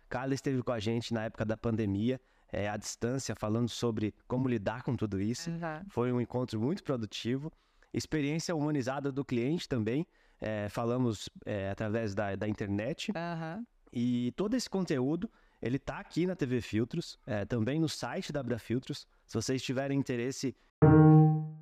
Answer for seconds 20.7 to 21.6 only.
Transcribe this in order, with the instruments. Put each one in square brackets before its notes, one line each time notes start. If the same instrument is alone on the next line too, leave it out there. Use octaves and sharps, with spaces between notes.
[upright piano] D#3